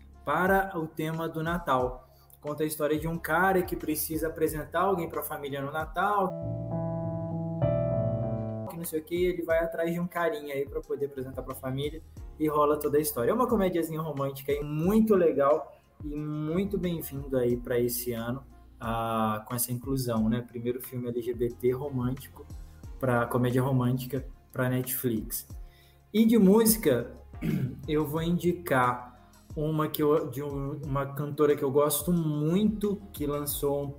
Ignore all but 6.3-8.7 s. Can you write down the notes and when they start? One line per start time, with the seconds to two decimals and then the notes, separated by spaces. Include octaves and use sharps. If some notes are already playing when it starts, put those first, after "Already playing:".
Already playing: E3 D5 E5
6.42 A#1
6.71 E3
7.02 G#2
7.31 E3
7.62 B1 D5 E5
7.91 A2
8.23 A2